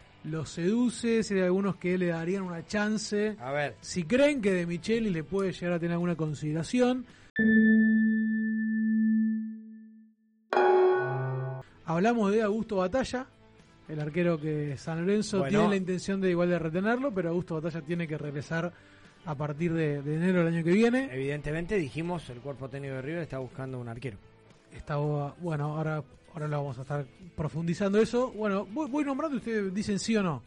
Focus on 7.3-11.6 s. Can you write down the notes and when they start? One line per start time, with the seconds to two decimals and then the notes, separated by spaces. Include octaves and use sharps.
7.36 A3 A6
10.53 F#4 A#4 G#5
10.93 C3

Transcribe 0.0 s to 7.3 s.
los seduce, si hay algunos que le darían una chance. A ver. Si creen que de Micheli le puede llegar a tener alguna consideración.